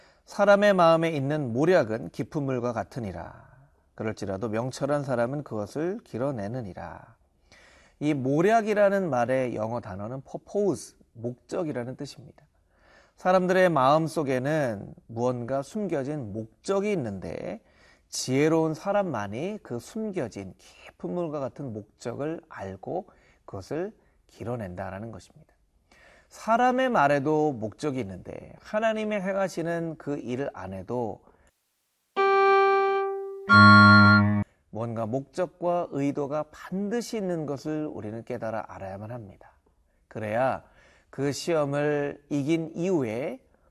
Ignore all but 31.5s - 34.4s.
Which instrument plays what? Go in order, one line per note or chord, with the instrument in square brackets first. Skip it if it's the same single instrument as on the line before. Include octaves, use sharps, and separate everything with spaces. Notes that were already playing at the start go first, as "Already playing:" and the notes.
[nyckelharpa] G4
[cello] G#2 [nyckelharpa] C#6 [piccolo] F6